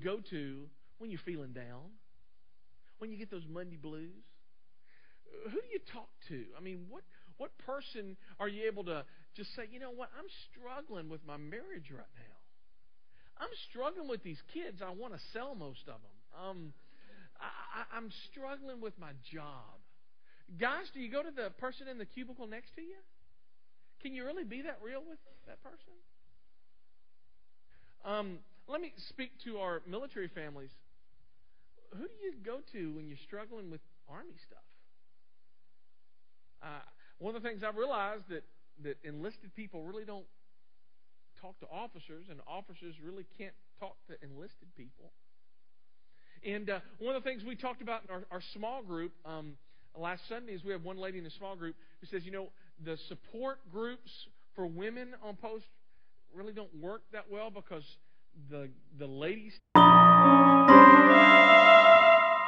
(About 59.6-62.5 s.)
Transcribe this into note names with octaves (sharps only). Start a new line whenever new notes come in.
A#1 A#5 B5 D#6 G7
C#4
G3 C#4 D4 C5 B5 C6 A#6
E5 F5